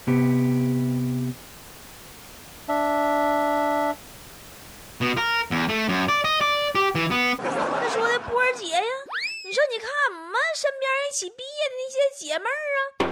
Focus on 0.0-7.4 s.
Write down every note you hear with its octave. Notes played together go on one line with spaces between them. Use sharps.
C3 B3 G4
D4 E5
B2
A#4
E2
A3
F#2
D5
D#5
D5
G4
E3
B3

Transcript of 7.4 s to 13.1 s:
他说的波儿姐呀，你说你看俺们身边一起毕业的那些姐妹儿啊，